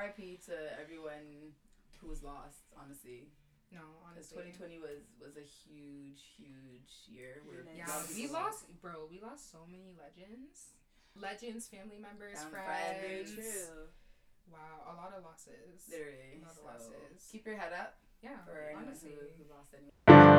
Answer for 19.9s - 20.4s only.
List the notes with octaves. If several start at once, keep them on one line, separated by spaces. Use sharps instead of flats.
G2 D3 F3 D4